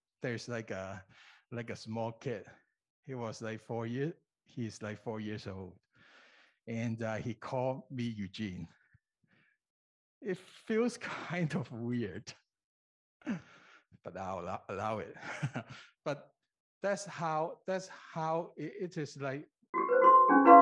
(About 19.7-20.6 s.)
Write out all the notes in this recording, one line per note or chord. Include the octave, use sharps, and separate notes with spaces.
F#4 G4
B4 C5
D#4 F#4 A4 C6
C#4 D4 G#4
E4 G#4 B4 D5 F5 C6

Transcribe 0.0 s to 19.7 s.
there's like a like a small kid. He was like four years. He's like four years old, and uh, he called me Eugene it feels kind of weird, but I'll allow, it. but that's how that's how it, it is like